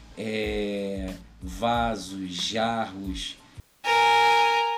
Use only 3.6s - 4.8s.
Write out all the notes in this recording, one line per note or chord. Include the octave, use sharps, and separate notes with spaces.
A#4 G#5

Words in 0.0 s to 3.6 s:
é, vasos, jarros,